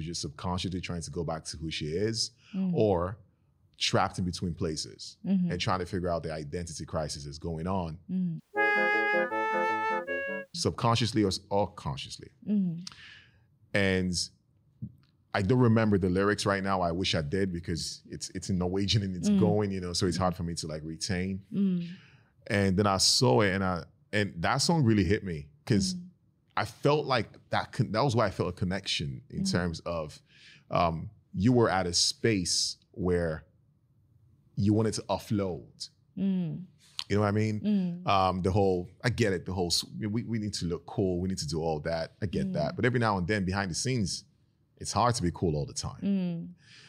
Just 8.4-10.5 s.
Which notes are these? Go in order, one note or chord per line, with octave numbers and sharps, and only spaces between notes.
A2 G#4
F3 G#3 B3
A2
F3 G#3 B3
A2 A4
F3 G#3 B3
A2
F3 G#3 B3
F2 C#5
D3 G3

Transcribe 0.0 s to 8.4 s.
just subconsciously trying to go back to who she is, hmm. or trapped in between places mm-hmm. and trying to figure out the identity crisis that's going on mm.